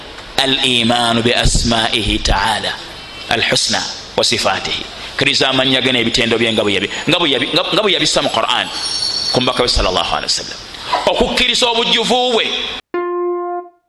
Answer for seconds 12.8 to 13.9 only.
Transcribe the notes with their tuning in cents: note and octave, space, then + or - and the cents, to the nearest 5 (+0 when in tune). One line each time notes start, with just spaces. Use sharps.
F4 +15